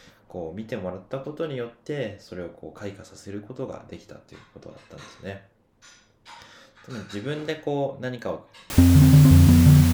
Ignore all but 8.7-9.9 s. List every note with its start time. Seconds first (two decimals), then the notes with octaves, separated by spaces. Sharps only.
8.78 F2 C4
8.95 D3
9.02 C4
9.13 D3
9.25 C4
9.30 F2
9.48 F2 B3
9.66 D3